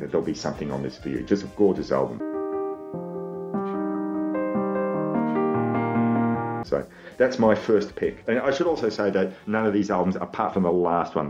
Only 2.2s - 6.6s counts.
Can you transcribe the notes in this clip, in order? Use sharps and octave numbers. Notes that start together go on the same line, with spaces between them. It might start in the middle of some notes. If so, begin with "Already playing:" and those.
Already playing: D#4 G4
G4
G4
G4
F3
G4
G4
G3
D#4
D#4
D#4
C5
G3
C5
D#3
A#3
G4
A#2
A#3
A#2
A#3
A#2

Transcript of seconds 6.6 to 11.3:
So, that's my first pick. And I should also say that none of these albums, apart from the last one